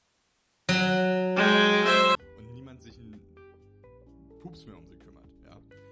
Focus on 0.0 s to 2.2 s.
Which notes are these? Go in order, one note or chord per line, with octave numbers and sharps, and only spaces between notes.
F#3
G#3 G5
C5 E5